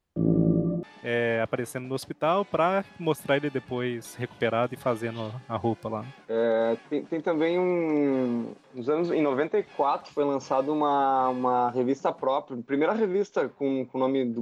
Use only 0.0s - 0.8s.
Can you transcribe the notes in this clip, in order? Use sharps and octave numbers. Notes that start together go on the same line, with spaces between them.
A1 F3 D4